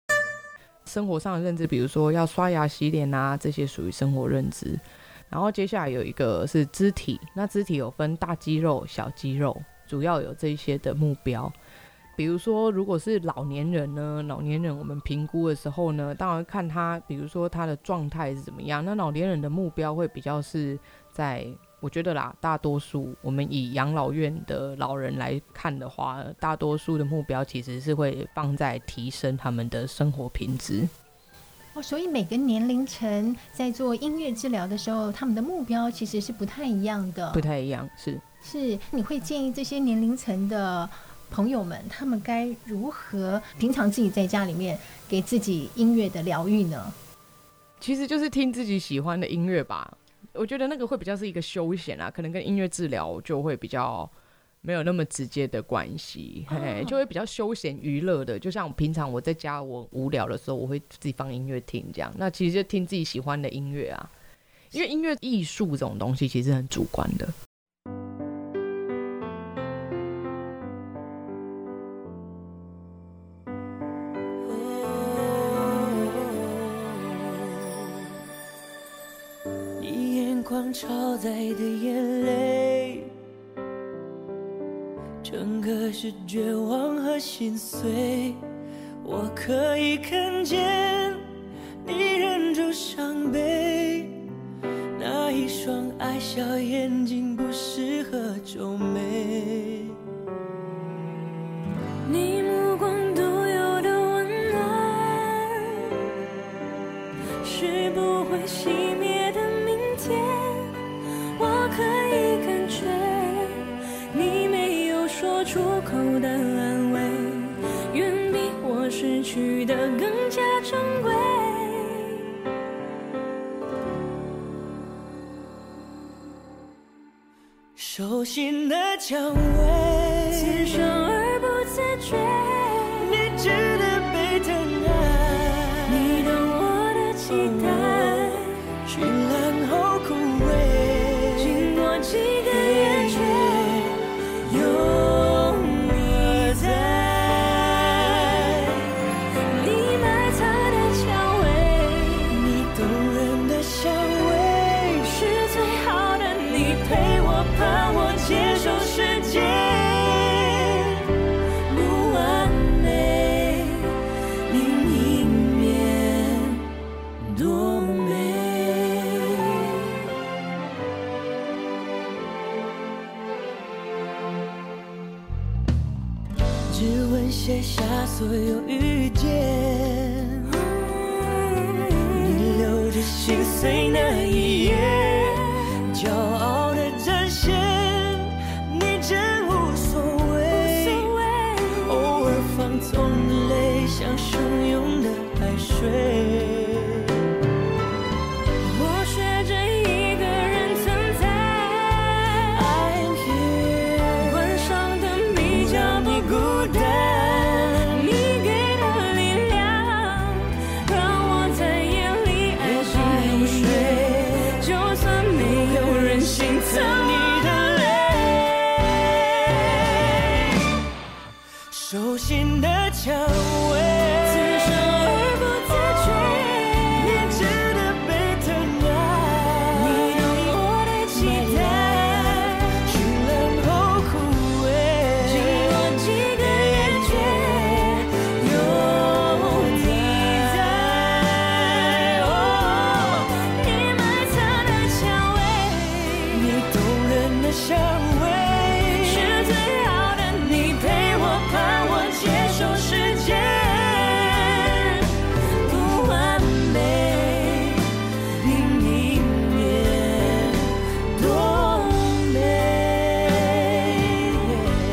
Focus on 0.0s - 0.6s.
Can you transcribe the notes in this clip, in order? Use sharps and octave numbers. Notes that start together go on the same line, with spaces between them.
D5